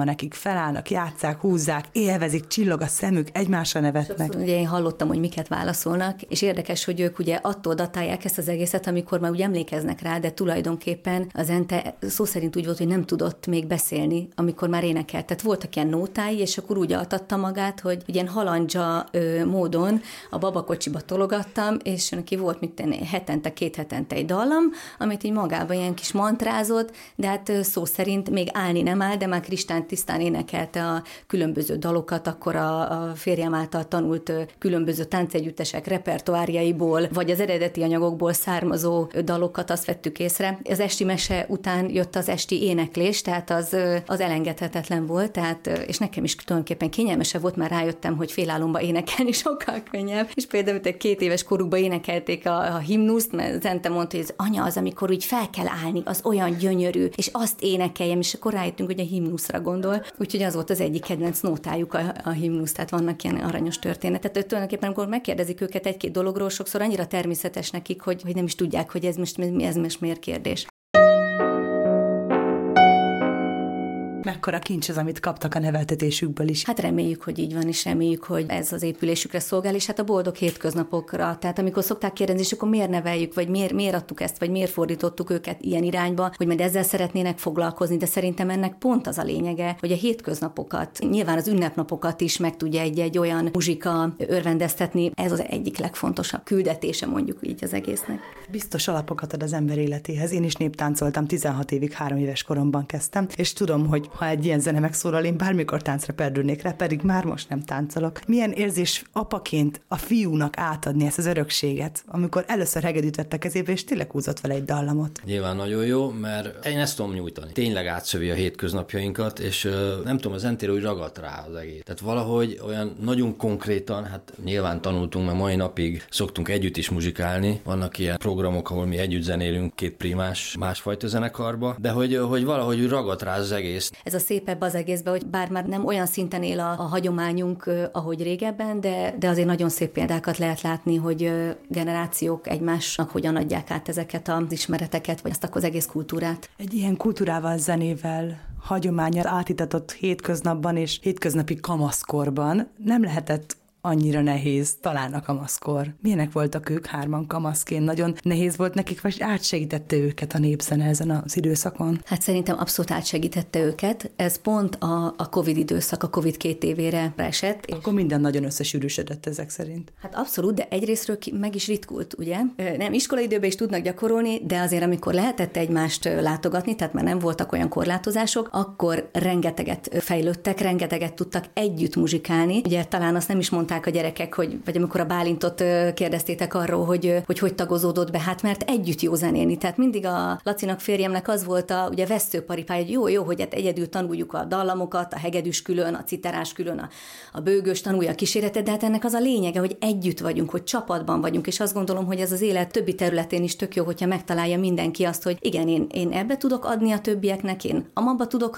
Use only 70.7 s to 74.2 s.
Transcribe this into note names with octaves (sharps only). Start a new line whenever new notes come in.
F#3 D#5
C4 D#4 F#4 A4
F#3
C4 D#4 F#4 A4
F#3 F#5
C4 D#4